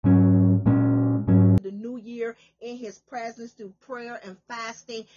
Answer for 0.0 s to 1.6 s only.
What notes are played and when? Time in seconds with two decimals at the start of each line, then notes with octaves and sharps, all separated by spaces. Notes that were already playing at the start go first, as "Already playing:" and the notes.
0.04 G#2 F#3 C#4
0.66 A#2 G#3 C#4
1.28 G#2 F#3 C#4